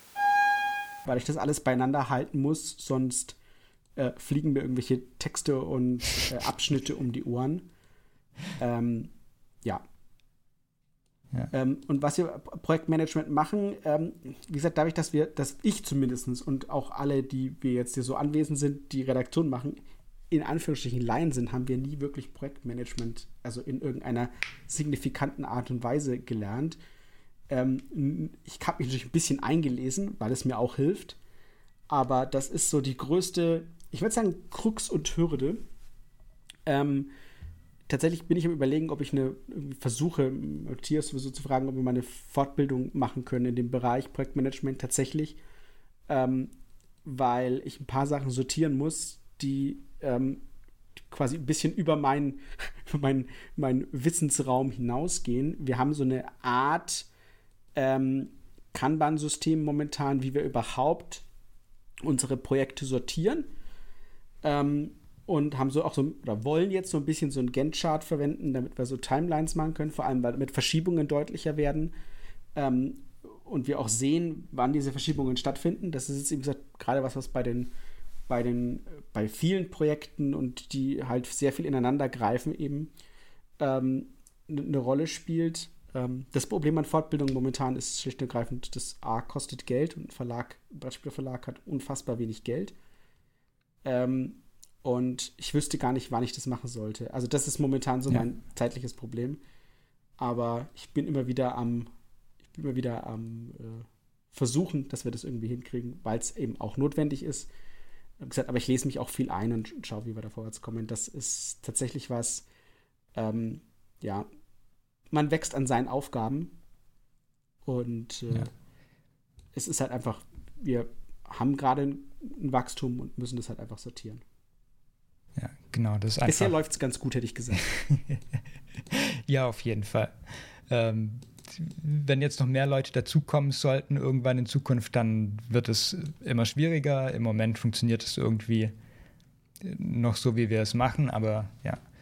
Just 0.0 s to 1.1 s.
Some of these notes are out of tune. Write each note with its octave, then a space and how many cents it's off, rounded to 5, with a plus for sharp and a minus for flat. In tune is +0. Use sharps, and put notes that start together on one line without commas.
G#5 -30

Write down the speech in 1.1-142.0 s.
weil ich das alles beieinander halten muss, sonst äh, fliegen mir irgendwelche Texte und äh, Abschnitte um die Ohren. Ähm, ja, Ähm, und was wir Projektmanagement machen, ähm, wie gesagt, dadurch, dass wir, dass ich zumindest und auch alle, die wir jetzt hier so anwesend sind, die Redaktion machen, in Anführungsstrichen Laien sind, haben wir nie wirklich Projektmanagement, also in irgendeiner signifikanten Art und Weise gelernt. Ähm, ich habe mich natürlich ein bisschen eingelesen, weil es mir auch hilft. Aber das ist so die größte, ich würde sagen, Krux und Hürde. Ähm, tatsächlich bin ich am überlegen, ob ich eine versuche, Matthias sowieso zu fragen, ob wir mal eine Fortbildung machen können in dem Bereich Projektmanagement tatsächlich, ähm, weil ich ein paar Sachen sortieren muss, die ähm, quasi ein bisschen über meinen mein, mein Wissensraum hinausgehen. Wir haben so eine Art ähm, Kanban-System momentan, wie wir überhaupt unsere Projekte sortieren. Ähm, und haben so auch so, oder wollen jetzt so ein bisschen so ein Gantt-Chart verwenden, damit wir so Timelines machen können, vor allem weil mit Verschiebungen deutlicher werden. Ähm, und wir auch sehen, wann diese Verschiebungen stattfinden. Das ist jetzt, wie gesagt, gerade was, was bei den, bei den, bei vielen Projekten und die halt sehr viel ineinander greifen, eben ähm, eine Rolle spielt. Ähm, das Problem an Fortbildung momentan ist schlicht und ergreifend, das A kostet Geld und ein Verlag, ein Brettspielverlag hat unfassbar wenig Geld. Ähm, und ich wüsste gar nicht, wann ich das machen sollte. Also das ist momentan so ja. mein zeitliches Problem. aber ich bin immer wieder am, ich bin immer wieder am äh, versuchen, dass wir das irgendwie hinkriegen, weil es eben auch notwendig ist. Gesagt, aber ich lese mich auch viel ein und schaue, wie wir da vorwärts kommen. Das ist tatsächlich was, ähm, ja, man wächst an seinen Aufgaben und äh, ja. es ist halt einfach, wir haben gerade ein Wachstum und müssen das halt einfach sortieren. Ja, genau. Das Bisher läuft es ganz gut, hätte ich gesagt. ja, auf jeden Fall. Ähm, wenn jetzt noch mehr Leute dazukommen sollten, irgendwann in Zukunft, dann wird es immer schwieriger. Im Moment funktioniert es irgendwie noch so, wie wir es machen, aber ja,